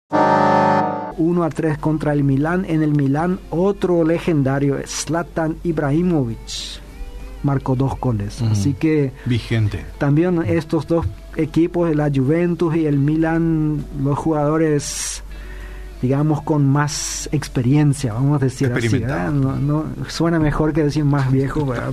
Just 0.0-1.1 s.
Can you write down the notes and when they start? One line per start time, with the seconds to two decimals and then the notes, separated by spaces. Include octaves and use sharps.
0.13 G#2 D#3 F#3 D4 D#4